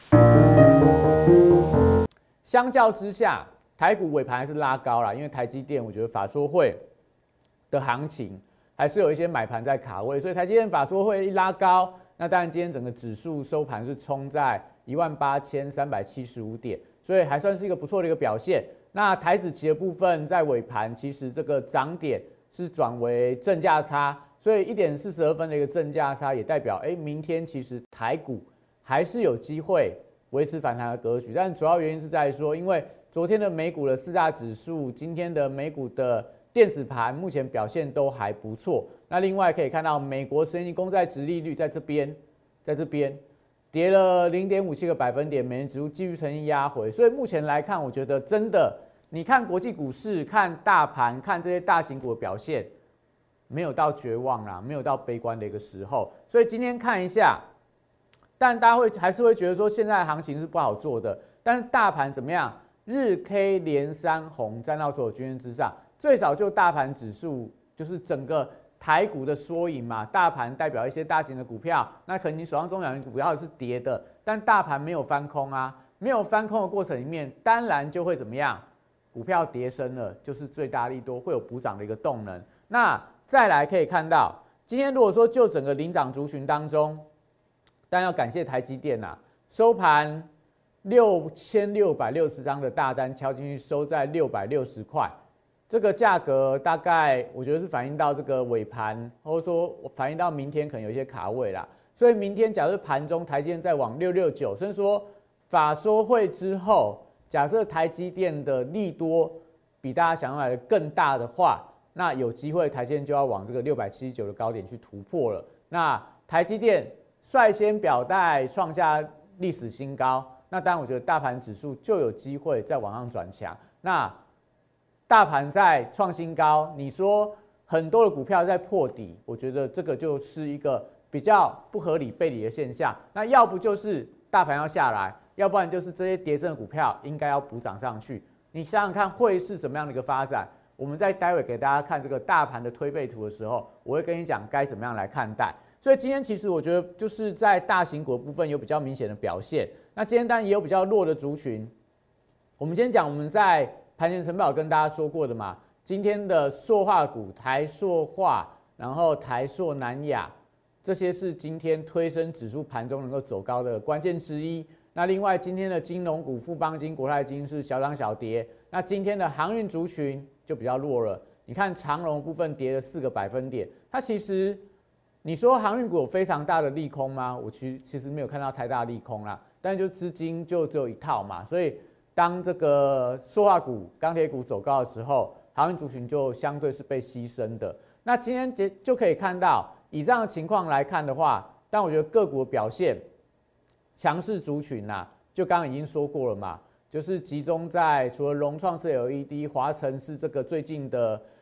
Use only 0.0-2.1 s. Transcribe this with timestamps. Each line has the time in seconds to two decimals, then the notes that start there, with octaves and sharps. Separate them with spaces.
0.12 A#1
0.35 D#3
0.57 C#3 D#5
0.81 D#2
1.04 D#2
1.27 F3
1.50 D#2
1.73 F1